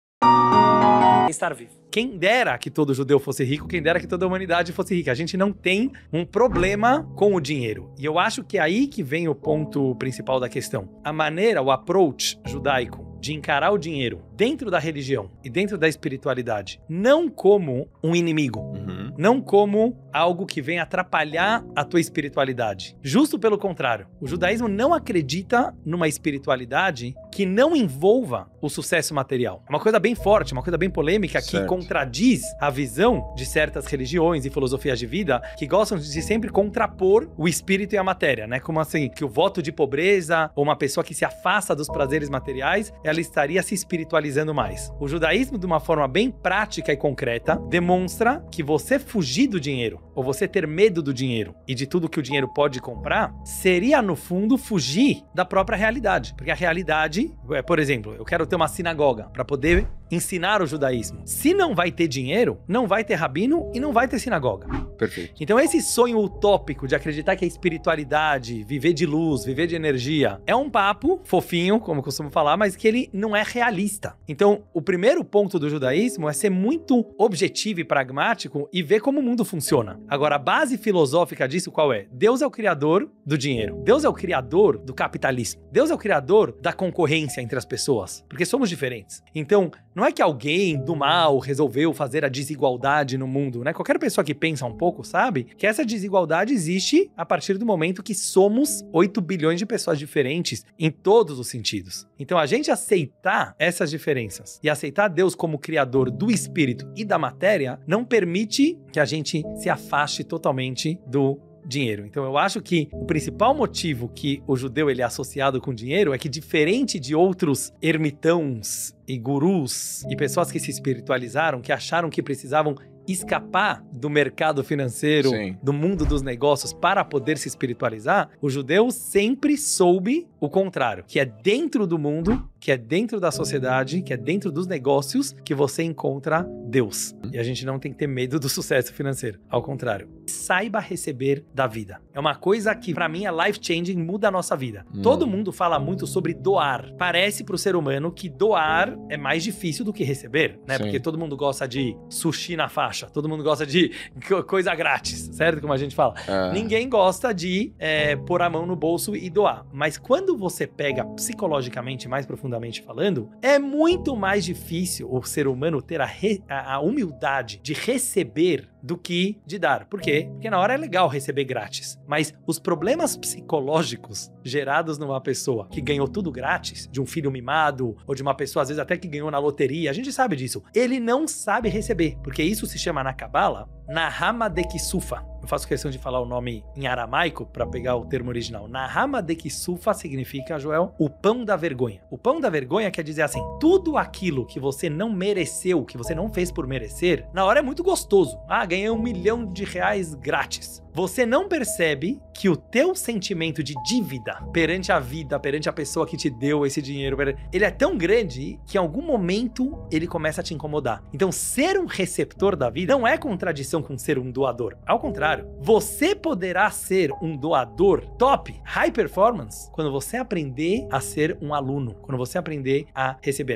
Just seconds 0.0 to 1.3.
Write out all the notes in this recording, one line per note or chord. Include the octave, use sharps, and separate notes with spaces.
B2 A#5 D6
G#3 A#5 D6
B2 G#5 B5
F#5 A#5
G#3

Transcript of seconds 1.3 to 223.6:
estar vivo. Quem dera que todo judeu fosse rico, quem dera que toda a humanidade fosse rica. A gente não tem um problema com o dinheiro. E eu acho que é aí que vem o ponto principal da questão. A maneira, o approach judaico de encarar o dinheiro dentro da religião e dentro da espiritualidade, não como um inimigo, Uhum. Não como algo que vem atrapalhar a tua espiritualidade. Justo pelo contrário, o judaísmo não acredita numa espiritualidade que não envolva o sucesso material. É uma coisa bem forte, uma coisa bem polêmica que Certo. contradiz a visão de certas religiões e filosofias de vida que gostam de sempre contrapor o espírito e a matéria, né? Como assim, que o voto de pobreza ou uma pessoa que se afasta dos prazeres materiais, ela estaria se espiritualizando mais. O judaísmo, de uma forma bem prática e concreta, demonstra que você fugir do dinheiro, ou você ter medo do dinheiro e de tudo que o dinheiro pode comprar, seria no fundo fugir da própria realidade. Porque a realidade, é, por exemplo, eu quero ter uma sinagoga para poder ensinar o judaísmo. Se não vai ter dinheiro, não vai ter rabino e não vai ter sinagoga. Perfeito. Então, esse sonho utópico de acreditar que a espiritualidade, viver de luz, viver de energia, é um papo fofinho, como eu costumo falar, mas que ele não é realista. Então, o primeiro ponto do judaísmo é ser muito objetivo e pragmático e ver como o mundo funciona. Agora, a base filosófica disso qual é? Deus é o criador do dinheiro. Deus é o criador do capitalismo. Deus é o criador da concorrência entre as pessoas, porque somos diferentes. Então, não é que alguém do mal resolveu fazer a desigualdade no mundo, né? Qualquer pessoa que pensa um pouco sabe que essa desigualdade existe a partir do momento que somos 8 bilhões de pessoas diferentes em todos os sentidos. Então a gente aceitar essas diferenças e aceitar Deus como criador do espírito e da matéria não permite que a gente se afaste totalmente do dinheiro. Então eu acho que o principal motivo que o judeu ele é associado com dinheiro é que diferente de outros ermitãos e gurus e pessoas que se espiritualizaram, que acharam que precisavam escapar do mercado financeiro, Sim. do mundo dos negócios para poder se espiritualizar, o judeu sempre soube o contrário, que é dentro do mundo, que é dentro da sociedade, que é dentro dos negócios que você encontra Deus. E a gente não tem que ter medo do sucesso financeiro, ao contrário. Saiba receber da vida. É uma coisa que para mim é life changing, muda a nossa vida. Hum. Todo mundo fala muito sobre doar. Parece pro ser humano que doar é mais difícil do que receber, né? Sim. Porque todo mundo gosta de sushi na faixa, todo mundo gosta de co- coisa grátis, certo? Como a gente fala. É. Ninguém gosta de é, pôr a mão no bolso e doar. Mas quando você pega psicologicamente, mais profundamente falando, é muito mais difícil o ser humano ter a, re- a- a humildade de receber do que de dar. Por quê? Porque na hora é legal receber grátis. Mas os problemas psicológicos gerados numa pessoa que ganhou tudo grátis, de um filho mimado, ou de uma pessoa, às vezes, até que ganhou na loteria, a gente sabe disso. Ele não sabe receber. Porque isso se chama na Kabbalah Nahama de Kisufa. Eu faço questão de falar o nome em aramaico para pegar o termo original. Nahama de Kisufa significa, Joel, o pão da vergonha. O pão da vergonha quer dizer assim: tudo aquilo que você não mereceu, que você não fez por merecer, na hora é muito gostoso. Ah, ganhei um milhão de reais grátis. Você não percebe que o teu sentimento de dívida perante a vida, perante a pessoa que te deu esse dinheiro, ele é tão grande que em algum momento ele começa a te incomodar. Então, ser um receptor da vida não é contradição com ser um doador. Ao contrário, você poderá ser um doador top, high performance, quando você aprender a ser um aluno, quando você aprender a receber.